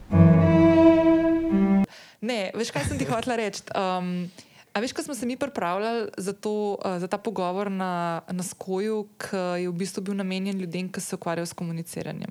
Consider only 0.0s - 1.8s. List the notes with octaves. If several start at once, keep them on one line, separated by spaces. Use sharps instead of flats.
F#2 E3
E4
G3